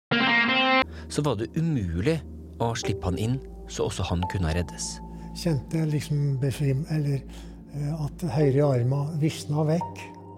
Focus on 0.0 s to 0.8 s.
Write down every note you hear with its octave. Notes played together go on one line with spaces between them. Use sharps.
A#3
C4
A#3
C4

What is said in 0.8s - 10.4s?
så var det umulig å slippe han inn, så også han kunne reddes. Kjente liksom besvim, eller eh, at høyre arma visna vekk.